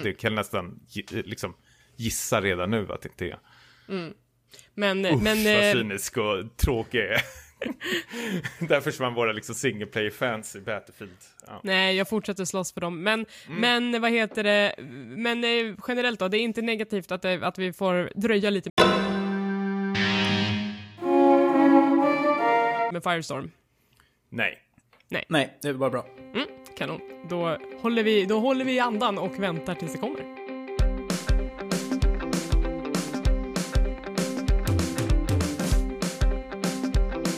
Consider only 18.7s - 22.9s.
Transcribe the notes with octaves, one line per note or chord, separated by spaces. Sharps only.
G3 F4 B4 E5
G#2
C#4 F4
C#4 E4
D4 D5
A#4 F5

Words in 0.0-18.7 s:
det kan nästan liksom gissa redan nu att det inte är. Mm. Men, Uff, men, vad eh, cynisk och tråkig jag är. Där försvann våra liksom single play fans i Battlefield. Ja. Nej, jag fortsätter slåss för dem. Men, mm. men vad heter det, men eh, generellt då, det är inte negativt att, det, att vi får dröja lite